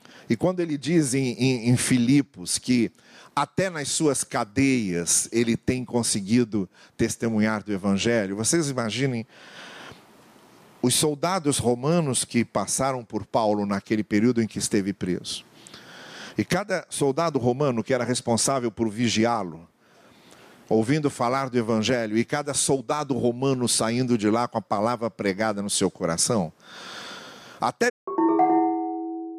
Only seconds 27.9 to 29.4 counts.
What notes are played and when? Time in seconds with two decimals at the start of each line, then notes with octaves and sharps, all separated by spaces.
28.07 G4
28.18 E4
28.29 G#4
28.39 F#5
28.50 E4